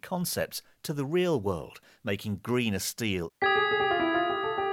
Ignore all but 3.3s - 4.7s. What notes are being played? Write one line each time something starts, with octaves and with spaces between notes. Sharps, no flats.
G4 D#6 G#6 B6
G#4
G#4
G4
F4
E4
F4
G4
A4
G4